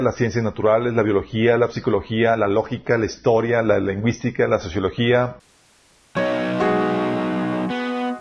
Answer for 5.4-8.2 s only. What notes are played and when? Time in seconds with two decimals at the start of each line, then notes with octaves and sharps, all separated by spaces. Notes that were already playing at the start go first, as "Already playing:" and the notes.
6.17 F#3 B3 D#4 C#5
6.59 G#3 F#4 G#4
7.70 B3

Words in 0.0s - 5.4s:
las ciencias naturales, la biología, la psicología, la lógica, la historia, la lingüística, la sociología,